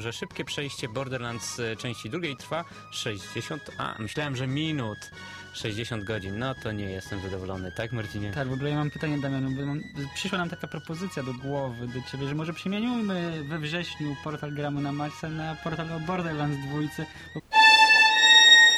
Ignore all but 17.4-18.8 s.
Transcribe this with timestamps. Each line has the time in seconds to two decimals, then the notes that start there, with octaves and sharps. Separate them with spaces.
17.56 A5
18.13 A#6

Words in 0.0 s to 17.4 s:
że szybkie przejście Borderlands e, części drugiej trwa 60, a myślałem, że minut. 60 godzin. No to nie jestem zadowolony, tak Marcinie? Tak, w ogóle ja mam pytanie, Damianu, bo mam, przyszła nam taka propozycja do głowy, do ciebie, że może przemieniujmy we wrześniu portal Gramu na Maxa na portal o Borderlands dwójcy, bo